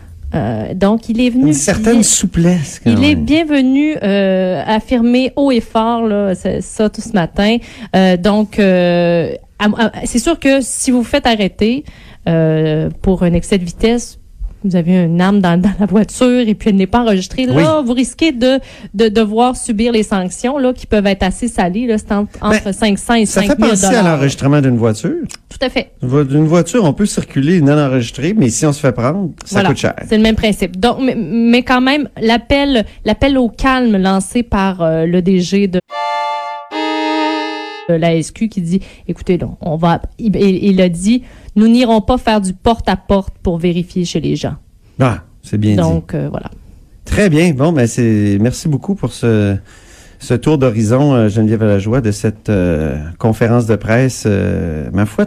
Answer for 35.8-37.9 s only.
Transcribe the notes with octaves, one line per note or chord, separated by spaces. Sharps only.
D5 F5 A5
D#4 G#4 A4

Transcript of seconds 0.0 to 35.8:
Euh, donc, il est venu. Une certaine bien- souplesse. Quand il est bienvenu euh, affirmer haut et fort là, ça, ça tout ce matin. Euh, donc, c'est sûr que si vous vous faites arrêter pour un excès de vitesse, vous avez une arme dans, dans la voiture et puis elle n'est pas enregistrée. Là, vous risquez de, de devoir subir les sanctions là qui peuvent être assez salées. Là, c'est entre, entre 500 et Ben, Ça 5 fait 000 penser à l'enregistrement d'une voiture. Tout à fait. D'une voiture, on peut circuler non enregistrée, mais si on se fait prendre, ça Voilà. coûte cher. C'est le même principe. Donc, mais, mais quand même, l'appel, l'appel au calme lancé par euh, le DG de